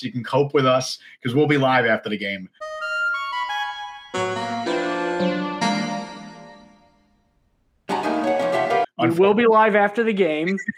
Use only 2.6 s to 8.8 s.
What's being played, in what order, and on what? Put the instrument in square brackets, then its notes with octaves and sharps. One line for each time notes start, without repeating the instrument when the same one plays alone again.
[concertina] D#5
F6
C#6
B5
G#5
[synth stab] A2 B3 [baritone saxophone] F#3
[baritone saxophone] A#3
[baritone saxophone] F3 [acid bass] D4 [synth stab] E4 B4 G5
[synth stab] F#3 C5 C#5 [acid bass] D4
[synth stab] E3 F#3 G#3 [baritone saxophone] A#3
[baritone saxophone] A#3
[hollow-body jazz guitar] G3 G#3 D4 F#4 G#5 A#5
A2 A3 A#3 D#4 G#5
C#5 F#5
E3 F3 C#4
G3 F4 G4 E5 F#5
G4 A#4 B4 F5 F#5